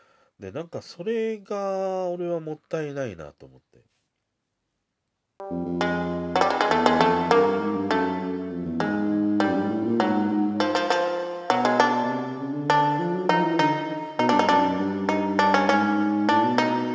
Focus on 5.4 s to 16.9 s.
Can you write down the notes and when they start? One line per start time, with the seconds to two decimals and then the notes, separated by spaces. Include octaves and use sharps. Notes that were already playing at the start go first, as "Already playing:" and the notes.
Already playing: G3
5.51 F2
5.66 F2
5.81 G#3
6.36 F#3
6.41 G3
6.50 G#3
6.61 G#3
6.70 E2 A3
6.86 G#3
7.01 F2 A3
7.30 G2 A#3
7.61 G#2
7.76 G2
7.91 F#2 A3
8.21 F#2
8.51 F2
8.65 E2
8.80 G#2 G#3
9.40 G3
9.47 F#2
9.55 G2
9.63 G#2
9.70 A2
9.85 A#2
10.00 G#2 F#3
10.14 G#2
10.31 G#2
10.60 F3
10.75 F3
10.90 F3
11.50 B2 F#3
11.65 G#3
11.80 D4
12.05 B2
12.09 C3
12.40 C#3
12.54 D3
12.70 D4
12.99 F3
13.14 F#3
13.29 F3 D#4
13.44 E3
13.59 D3 D#4
14.19 B2 D#4
14.29 D4
14.34 G2
14.39 D#4
14.49 F#2 D4
14.79 G2
15.09 D#4
15.39 D4
15.54 C#4
15.69 G#2 C#4
16.29 A2 D4
16.44 B2
16.58 D#4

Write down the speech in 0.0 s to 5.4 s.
で、なんかそれが俺はもったいないなと思って。